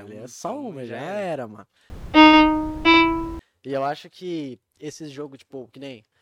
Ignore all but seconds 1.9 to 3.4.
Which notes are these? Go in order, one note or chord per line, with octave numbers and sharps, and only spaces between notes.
D#4
E4